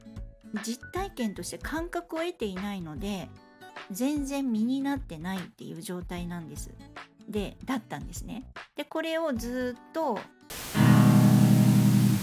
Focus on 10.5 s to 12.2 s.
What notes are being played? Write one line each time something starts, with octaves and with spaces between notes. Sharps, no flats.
G2 B2 D#3 G#3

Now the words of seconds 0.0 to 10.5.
実体験として感覚を得ていないので全然身になってないっていう状態なんです。でだったんですね。でこれをずっと